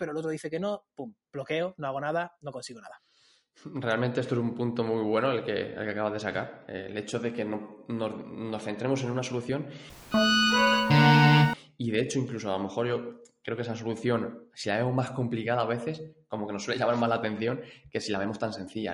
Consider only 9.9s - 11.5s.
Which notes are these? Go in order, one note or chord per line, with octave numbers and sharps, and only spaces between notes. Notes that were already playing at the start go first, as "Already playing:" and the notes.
A3 D#6 F#6
B4 C#5
D3 A#3 F#5 A#5